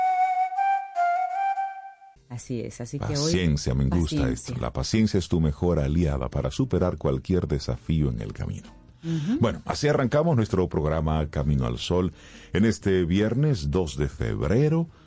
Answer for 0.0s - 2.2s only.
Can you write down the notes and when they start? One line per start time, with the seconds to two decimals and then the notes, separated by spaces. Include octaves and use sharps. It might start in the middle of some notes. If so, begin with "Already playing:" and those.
Already playing: F#5
0.56 G5
0.96 F5
1.16 F#5
1.30 F#5
1.35 G5
1.56 G5